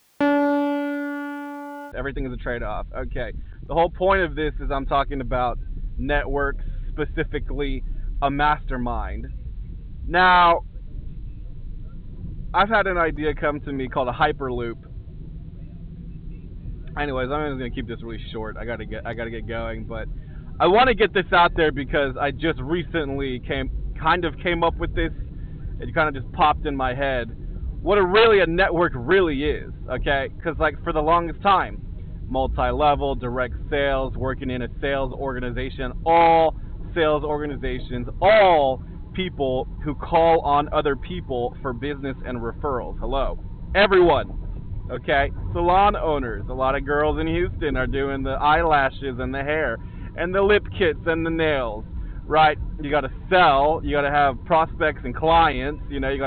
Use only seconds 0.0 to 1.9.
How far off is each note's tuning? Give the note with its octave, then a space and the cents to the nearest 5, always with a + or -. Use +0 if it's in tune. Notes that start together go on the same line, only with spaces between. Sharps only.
D4 -40